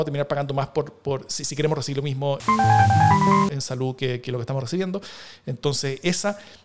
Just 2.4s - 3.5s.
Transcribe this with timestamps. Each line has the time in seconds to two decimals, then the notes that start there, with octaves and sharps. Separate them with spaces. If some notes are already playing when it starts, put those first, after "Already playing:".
2.48 A3 C6
2.59 G5
2.64 A2
2.70 G#5
2.79 G2 G5
2.90 G5
2.96 D#3 G#5
3.11 G3 B5
3.21 B5
3.27 G3 C6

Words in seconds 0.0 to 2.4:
terminar pagando más por, por si, si, queremos recibir lo mismo